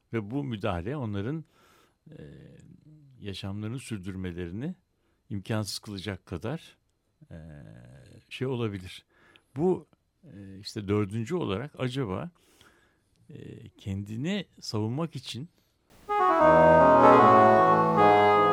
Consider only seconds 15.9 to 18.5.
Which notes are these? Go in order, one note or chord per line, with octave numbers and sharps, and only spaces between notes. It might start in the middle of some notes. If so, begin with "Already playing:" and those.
G#4
F#4
E4
E2 D#4
B2 G#3 C#4
A4
G#4
A2 F#4
E3 A3
G#2 G#4
E3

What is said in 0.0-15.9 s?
Ve bu müdahale onların e, yaşamlarını sürdürmelerini imkansız kılacak kadar e, şey olabilir. Bu e, işte dördüncü olarak acaba e, kendini savunmak için